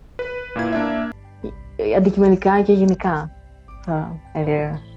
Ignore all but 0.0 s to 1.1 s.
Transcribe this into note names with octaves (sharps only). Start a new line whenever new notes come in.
B4
A#2 A#3 E4 G#6
A#3 D4 E5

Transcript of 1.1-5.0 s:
αντικειμενικά και γενικά, θα έλεγα.